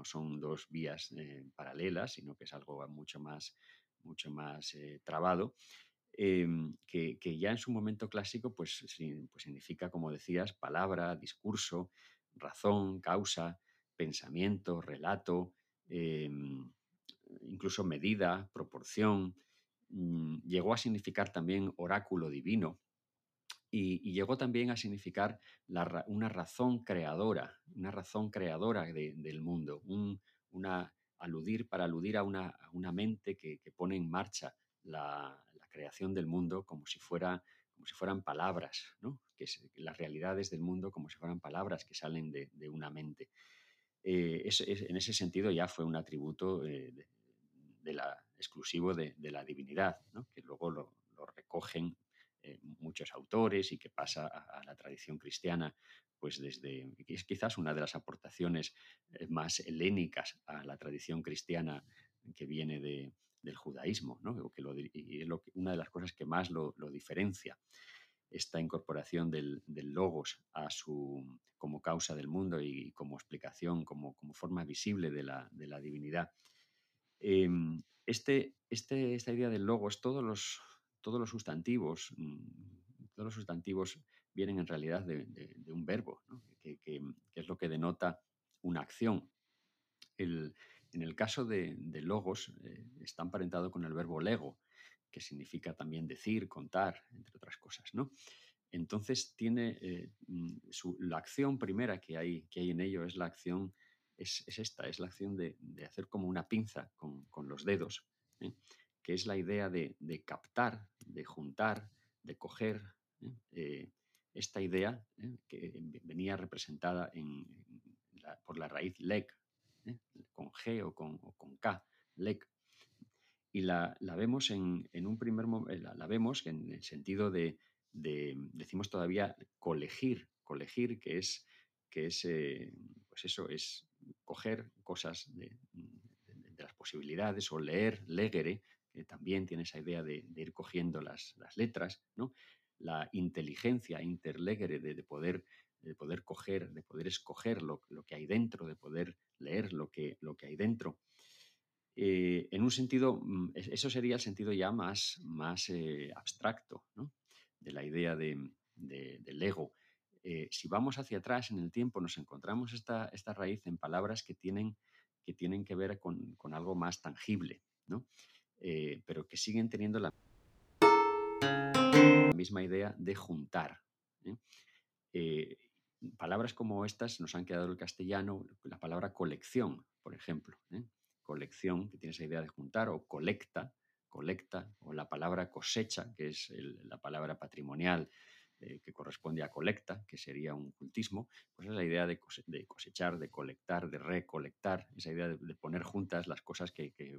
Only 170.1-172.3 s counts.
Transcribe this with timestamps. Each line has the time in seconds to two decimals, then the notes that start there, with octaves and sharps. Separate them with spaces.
170.82 E4 G#4 A4 A#5
171.42 C#3
171.74 C4
171.92 D3 D#3 C5